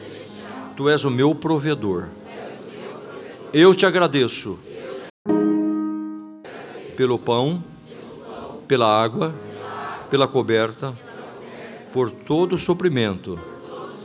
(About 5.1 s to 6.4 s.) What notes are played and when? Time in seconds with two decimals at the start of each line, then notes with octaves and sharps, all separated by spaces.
5.26 G#3 D#4